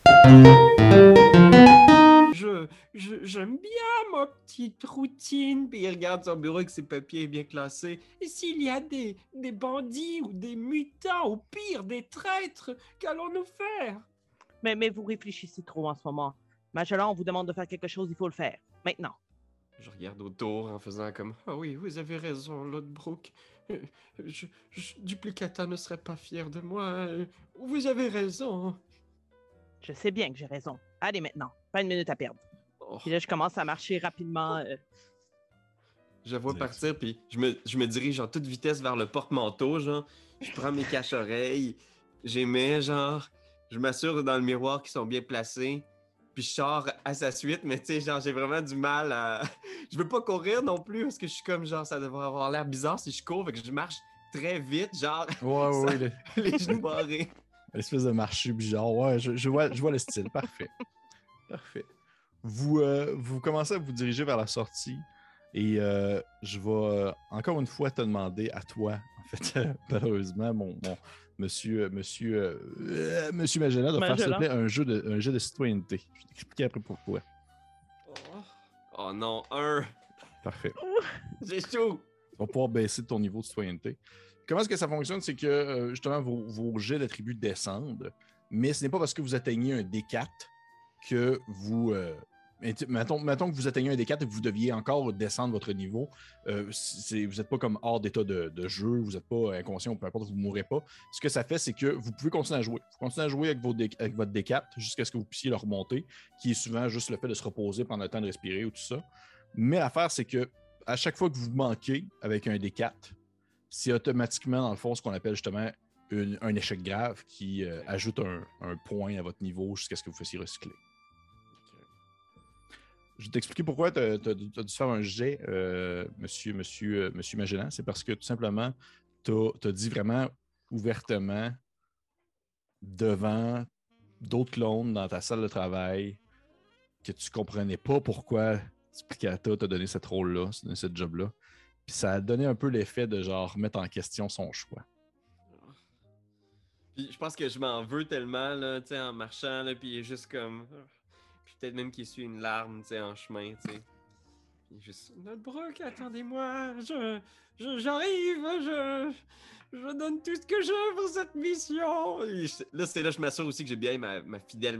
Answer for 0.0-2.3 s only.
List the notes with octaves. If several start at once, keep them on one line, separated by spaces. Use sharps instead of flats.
F5
C3
A#4
A2
G3
A#4
F3
B3
G#5
D#4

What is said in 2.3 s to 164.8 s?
Je, j'aime bien ma petite routine. Puis il regarde son bureau avec ses papiers bien classés. Et s'il y a des, des bandits ou des mutants, ou pire, des traîtres, qu'allons-nous faire? Mais, mais vous réfléchissez trop en ce moment. Magellan, on vous demande de faire quelque chose, il faut le faire. Maintenant. Je regarde autour en faisant comme Ah oui, vous avez raison, Lord Brooke. Euh, je- je- Duplicata ne serait pas fier de moi. Vous avez raison. Je sais bien que j'ai raison. Allez, maintenant. Pas une minute à perdre. Oh. Puis là, je commence à marcher rapidement. euh, Je vois partir, puis je me, je me dirige en toute vitesse vers le porte-manteau, genre. Je prends mes caches-oreilles, j'y mets, genre. Je m'assure dans le miroir qu'ils sont bien placés, puis je sors à sa suite, mais tu sais, genre, j'ai vraiment du mal à. Je veux pas courir non plus, parce que je suis comme, genre, ça devrait avoir l'air bizarre si je cours, fait que je marche très vite, genre, Ouais, ouais, ouais, le- les genoux barrés. L'espèce de marché bizarre. Ouais, je, je vois, je vois le style. Parfait. Parfait. Vous, euh, vous commencez à vous diriger vers la sortie. Et euh, je vais euh, encore une fois te demander à toi, en fait, malheureusement, mon, mon monsieur, monsieur, euh, monsieur Magellan, de faire s'il te Magellan. plaît un jeu de, un jeu de citoyenneté. Je vais t'expliquer après pourquoi. Oh non, un, Parfait. j'ai chaud. Tu vas pouvoir baisser ton niveau de citoyenneté. Comment est-ce que ça fonctionne? C'est que euh, justement, vos, vos jets d'attributs descendent, mais ce n'est pas parce que vous atteignez un D4 que vous. euh, mettons, mettons- que vous atteignez un D4 et que vous deviez encore descendre votre niveau. euh, vous n'êtes pas comme hors d'état de, jeu, vous n'êtes pas inconscient peu importe, vous ne mourrez pas. Ce que ça fait, c'est que vous pouvez continuer à jouer. Vous continuez à jouer avec, votre D4 jusqu'à ce que vous puissiez le remonter, qui est souvent juste le fait de se reposer pendant le temps de respirer ou tout ça. Mais l'affaire, c'est que à chaque fois que vous manquez avec un D4, c'est automatiquement, dans le fond, ce qu'on appelle justement un échec grave qui euh, ajoute un, un point à votre niveau jusqu'à ce que vous fassiez recycler. Je vais t'expliquer pourquoi tu as, dû faire un jet, euh, monsieur, monsieur, euh, monsieur Magellan. C'est parce que tout simplement, tu as, dit vraiment ouvertement devant d'autres clones dans ta salle de travail que tu comprenais pas pourquoi Splicata t'a donné cette rôle-là, donné ce job-là. Puis ça a donné un peu l'effet de genre remettre en question son choix. Puis je pense que je m'en veux tellement, là, tu sais, en marchant, là, puis juste comme... Puis peut-être même qu'il suit une larme, tu sais, en chemin, tu sais. Puis juste... Lord Brooke, attendez-moi. Je, je- j'arrive. Je, je donne tout ce que j'ai pour cette mission. Et je- Là, c'est là que je m'assure aussi que j'ai bien ma, ma fidèle